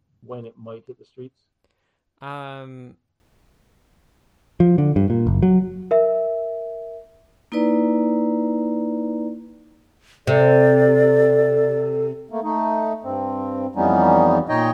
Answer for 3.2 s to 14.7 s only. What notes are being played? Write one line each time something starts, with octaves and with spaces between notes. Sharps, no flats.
F3
D3
G2
A#2
F#1
F#3
A#4 E5
A#3 D#4 E4 B4 D5 A#5
C3 A4 D5
A3 A#3
A3 D#4
G2 C4
F2 E3 G3 B3 C#4 D#4
A#2 D#4 C#5 D#5 G5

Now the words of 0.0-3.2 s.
when it might hit the streets? Um,